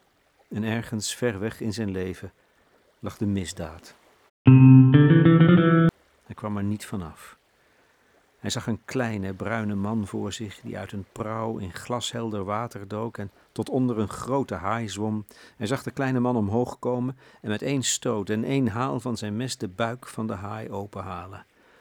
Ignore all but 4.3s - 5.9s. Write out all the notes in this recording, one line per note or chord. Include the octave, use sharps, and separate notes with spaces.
C3
D3
E3
E3
E3
F3
E3